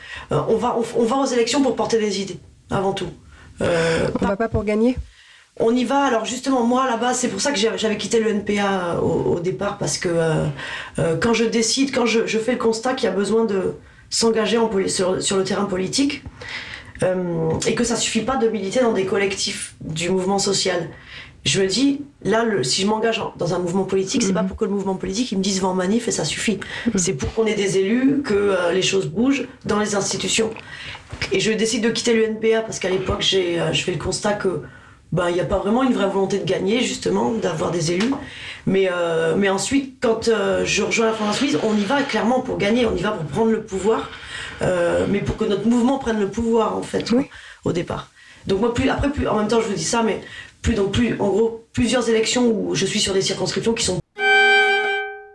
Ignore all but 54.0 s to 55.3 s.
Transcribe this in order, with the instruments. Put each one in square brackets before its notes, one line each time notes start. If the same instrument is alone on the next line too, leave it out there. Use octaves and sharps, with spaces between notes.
[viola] G#4 G5